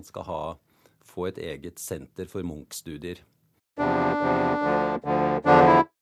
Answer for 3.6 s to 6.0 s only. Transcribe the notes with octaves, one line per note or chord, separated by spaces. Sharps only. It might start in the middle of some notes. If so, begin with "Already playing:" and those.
E2 C3 F3 D4
E2 C3 F3
D2 D3 F3
D2 D3 F3
E2 D3 F3 D4
E4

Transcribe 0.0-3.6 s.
skal ha, få et eget senter for Munch-studier.